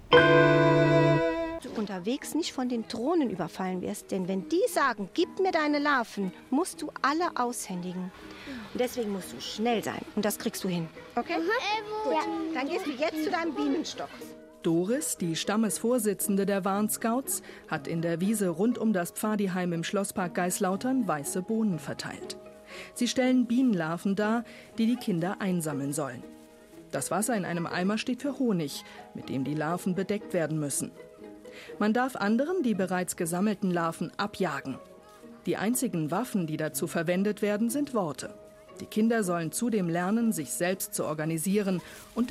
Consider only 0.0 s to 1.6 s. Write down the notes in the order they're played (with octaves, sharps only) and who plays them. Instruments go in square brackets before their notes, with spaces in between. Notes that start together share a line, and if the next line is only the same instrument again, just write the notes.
[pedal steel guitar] D3 F4 C6 [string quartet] E4 [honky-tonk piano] B4 G6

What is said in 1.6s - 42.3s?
du unterwegs nicht von den Drohnen überfallen wirst. Denn wenn die sagen, gib mir deine Larven, musst du alle aushändigen. Und deswegen musst du schnell sein. Und das kriegst du hin. Okay? Gut. Dann gehst du jetzt zu deinem Bienenstock. Doris, die Stammesvorsitzende der Warnscouts, hat in der Wiese rund um das Pfadiheim im Schlosspark Geislautern weiße Bohnen verteilt. Sie stellen Bienenlarven dar, die die Kinder einsammeln sollen. Das Wasser in einem Eimer steht für Honig, mit dem die Larven bedeckt werden müssen. Man darf anderen die bereits gesammelten Larven abjagen. Die einzigen Waffen, die dazu verwendet werden, sind Worte. Die Kinder sollen zudem lernen, sich selbst zu organisieren und